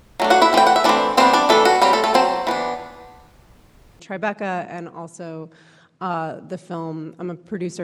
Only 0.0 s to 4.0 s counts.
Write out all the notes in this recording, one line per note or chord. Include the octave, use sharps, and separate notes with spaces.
F#3 A3 D4
F#4 F#5
E4 E5
E3 A3 C4 G5
F#5
E5
E3 A3 C4 D4 D5
E3 G3 B3 C4 D4 C5
D4 D5
E3 G3 A3 D4 A4
F#4
F#3 G3 C4 G4
A3 A4
A3 A4
F#3 C4 C5
E3 B3 D4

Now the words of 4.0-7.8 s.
Tribeca, and also uh, the film, I'm a producer